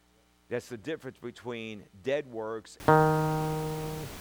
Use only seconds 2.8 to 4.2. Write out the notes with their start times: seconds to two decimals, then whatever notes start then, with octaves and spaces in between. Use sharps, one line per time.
2.88 D#3